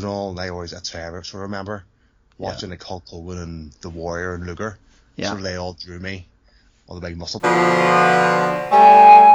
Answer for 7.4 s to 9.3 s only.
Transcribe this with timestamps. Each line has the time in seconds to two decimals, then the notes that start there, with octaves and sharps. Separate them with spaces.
7.44 B2 D3 F3
8.72 G3 A3 G#5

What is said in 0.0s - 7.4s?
and all, and I always that's what I sort of remember. Watching like Hulk Hogan and the Warrior and Luger. Yeah. Sort of they all drew me. All the big muscle